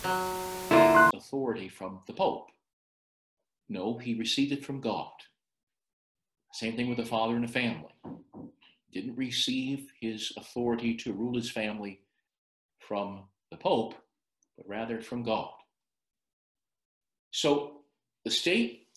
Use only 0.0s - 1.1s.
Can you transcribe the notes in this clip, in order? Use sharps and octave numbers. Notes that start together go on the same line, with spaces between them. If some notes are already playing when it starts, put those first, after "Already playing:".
F#3
D3 A#3 E4 F4
C6 F#6